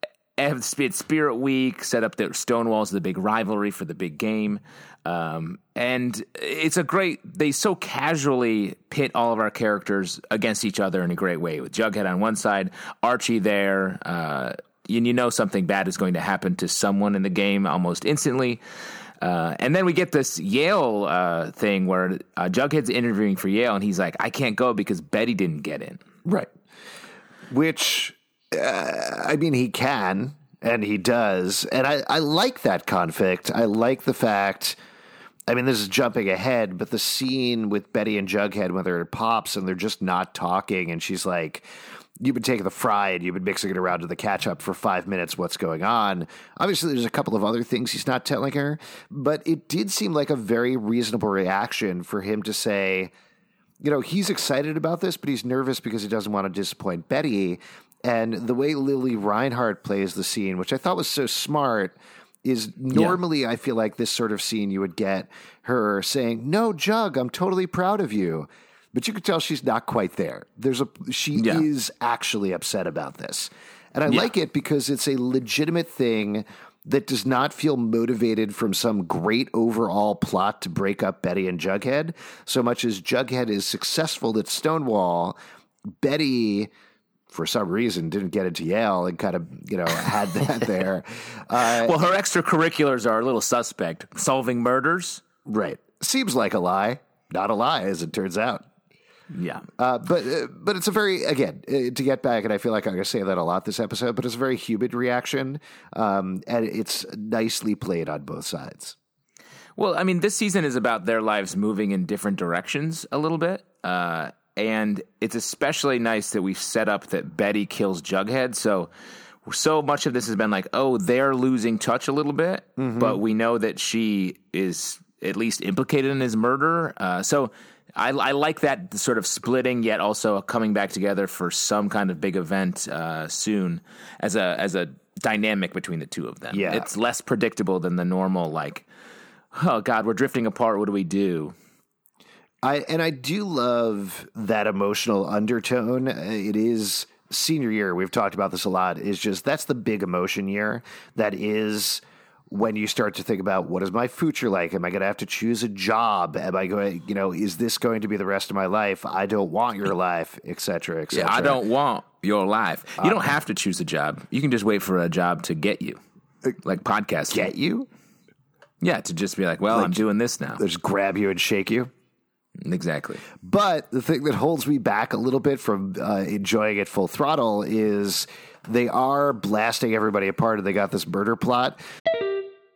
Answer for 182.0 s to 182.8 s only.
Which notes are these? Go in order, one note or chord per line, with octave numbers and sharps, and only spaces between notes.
E5
A#4
G4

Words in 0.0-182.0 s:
it's Spirit Week, set up the Stonewall's the big rivalry for the big game. Um, and it's a great, they so casually pit all of our characters against each other in a great way with Jughead on one side, Archie there, uh, and you know something bad is going to happen to someone in the game almost instantly. Uh, and then we get this Yale uh, thing where uh, Jughead's interviewing for Yale, and he's like, I can't go because Betty didn't get in. Right. Which, uh, I mean, he can and he does. And I, I like that conflict. I like the fact. I mean, this is jumping ahead, but the scene with Betty and Jughead when they're at Pops and they're just not talking, and she's like, You've been taking the fry and you've been mixing it around to the ketchup for five minutes. What's going on? Obviously, there's a couple of other things he's not telling her, but it did seem like a very reasonable reaction for him to say, you know, he's excited about this, but he's nervous because he doesn't want to disappoint Betty. And the way Lili Reinhart plays the scene, which I thought was so smart, is normally I feel like this sort of scene you would get her saying, "No, Jug, I'm totally proud of you." But you can tell she's not quite there. There's a she Yeah. is actually upset about this. And I Yeah. like it because it's a legitimate thing that does not feel motivated from some great overall plot to break up Betty and Jughead, so much as Jughead is successful at Stonewall. Betty, for some reason, didn't get into Yale and kind of, you know, had that there. Uh, Well, her extracurriculars are a little suspect. Solving murders. right. Seems like a lie. Not a lie, as it turns out. Yeah. Uh, but uh, but it's a very again uh, to get back, and I feel like I'm going to say that a lot this episode. But it's a very human reaction, um, and it's nicely played on both sides. Well, I mean, this season is about their lives moving in different directions a little bit. Uh, and it's especially nice that we've set up that Betty kills Jughead. So, so much of this has been like, oh, they're losing touch a little bit, but we know that she is at least implicated in his murder. Uh, so, I, I like that sort of splitting, yet also coming back together for some kind of big event uh, soon as a as a dynamic between the two of them. Yeah. it's less predictable than the normal like oh god we're drifting apart what do we do I and I do love that emotional undertone. Uh, It is senior year. We've talked about this a lot. Is just that's the big emotion year. That is when you start to think about what is my future like? Am I going to have to choose a job? Am I going? You know, is this going to be the rest of my life? I don't want your life, et cetera, et cetera. i don't want your life you don't have to choose a job you can just wait for a job to get you like podcasting get you. yeah to just be like well i'm doing this now just grab you and shake you. Exactly But the thing that holds me back a little bit from uh, enjoying it full throttle is they are blasting everybody apart and they got this murder plot.